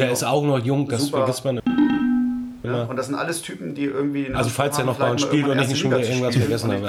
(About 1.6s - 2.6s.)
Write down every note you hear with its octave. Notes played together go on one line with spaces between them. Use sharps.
B3
D4
B3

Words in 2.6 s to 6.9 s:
immer. Und das sind alles Typen, die irgendwie. Also falls er noch bei uns spielt und ich nicht schon wieder irgendwas vergessen habe.